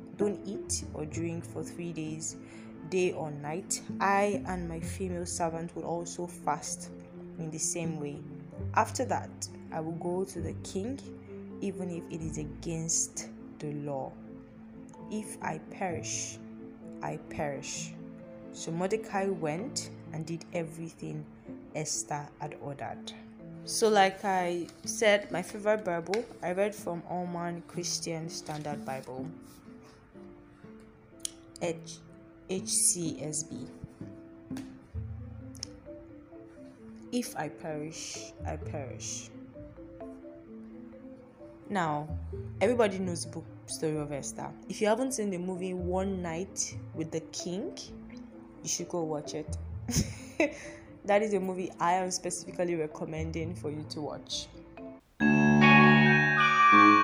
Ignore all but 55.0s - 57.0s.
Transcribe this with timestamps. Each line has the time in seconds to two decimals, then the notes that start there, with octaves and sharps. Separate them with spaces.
55.20 D2 G#6 E7
55.61 F#4 C#5 G#5 A#6
56.06 G6
56.38 D6 F#6 D#7 F#7
56.72 G#2 C#6 G6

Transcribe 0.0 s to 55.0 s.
Don't eat or drink for three days, day or night. I and my female servant will also fast in the same way. After that, I will go to the king, even if it is against the law. If I perish, I perish. So Mordecai went and did everything Esther had ordered. So, like I said, my favorite Bible I read from Holman Christian Standard Bible, H- HCSB. If I perish, I perish. Now, everybody knows the book story of Esther. If you haven't seen the movie One Night with the King, you should go watch it. that is a movie I am specifically recommending for you to watch.